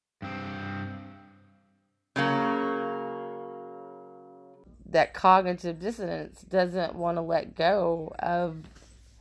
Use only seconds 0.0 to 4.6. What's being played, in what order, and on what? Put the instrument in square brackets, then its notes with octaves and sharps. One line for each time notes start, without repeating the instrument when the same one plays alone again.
[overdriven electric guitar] G2 C4
[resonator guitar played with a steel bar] C#3 F#3 A#3